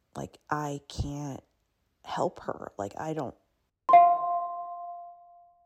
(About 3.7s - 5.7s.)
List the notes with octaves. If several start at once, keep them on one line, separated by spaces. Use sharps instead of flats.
F5 C6